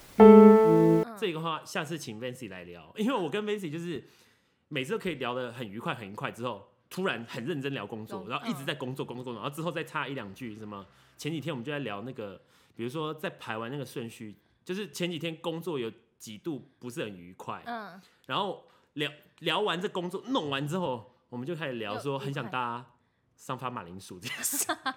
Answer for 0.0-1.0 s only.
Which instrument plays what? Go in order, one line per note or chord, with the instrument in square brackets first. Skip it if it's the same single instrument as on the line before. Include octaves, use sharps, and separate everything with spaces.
[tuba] G#3 [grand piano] A3 A4
[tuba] E3